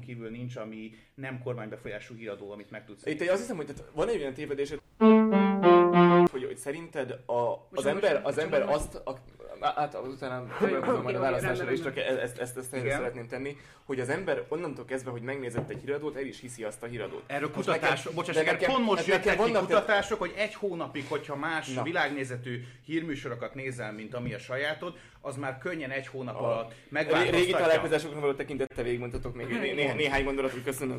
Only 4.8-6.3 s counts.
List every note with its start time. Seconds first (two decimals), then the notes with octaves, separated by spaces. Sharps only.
5.01 A3
5.32 G3
5.63 F3
5.94 F3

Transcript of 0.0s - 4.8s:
kívül nincs, ami nem kormánybefolyású híradó, amit meg tudsz. Itt azt hiszem, hogy tehát van egy olyan tévedésed,